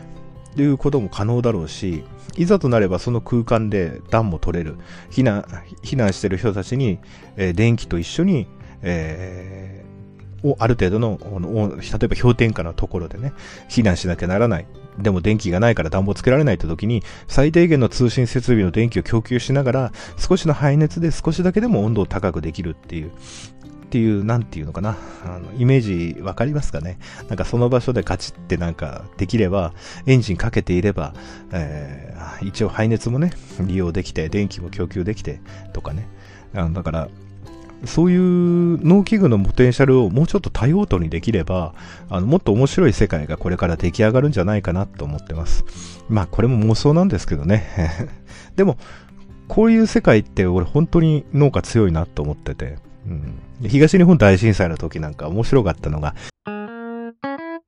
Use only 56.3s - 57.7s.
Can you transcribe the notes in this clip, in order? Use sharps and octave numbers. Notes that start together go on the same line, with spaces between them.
G#3
A#3
C#4
E4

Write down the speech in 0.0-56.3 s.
っていうことも可能だろうし、いざとなればその空間で暖も取れる。避難、避難してる人たちに、えー、電気と一緒に、えー、をある程度の、例えば氷点下のところでね、避難しなきゃならない。でも電気がないから暖房つけられないって時に、最低限の通信設備の電気を供給しながら、少しの排熱で少しだけでも温度を高くできるっていう、っていう、なんていうのかな、あの、イメージわかりますかねなんかその場所でガチってなんかできれば、エンジンかけていれば、えー、一応排熱もね、利用できて、電気も供給できて、とかね。あのだから、そういう農機具のポテンシャルをもうちょっと多用途にできれば、あの、もっと面白い世界がこれから出来上がるんじゃないかなと思ってます。まあ、これも妄想なんですけどね。でも、こういう世界って俺本当に農家強いなと思ってて、うん、東日本大震災の時なんか面白かったのが、